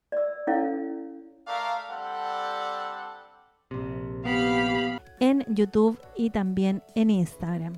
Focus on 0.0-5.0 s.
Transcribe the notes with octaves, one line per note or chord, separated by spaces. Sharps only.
D5 E6
C#4 E4 A4 C#5 F5
A3 A#4 D5 F5
G3 C4 D4 A4 F#5
A#1 C3
B3 G4 F5 B5